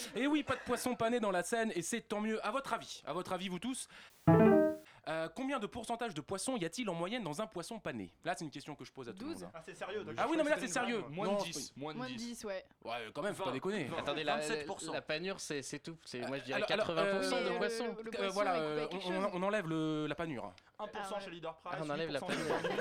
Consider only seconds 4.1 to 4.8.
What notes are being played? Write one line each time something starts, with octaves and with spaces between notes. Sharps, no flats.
E3
A4
A3
G4
D#4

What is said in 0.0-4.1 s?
Et oui, pas de poisson pané dans la Seine, et c'est tant mieux. À votre avis, à votre avis, vous tous,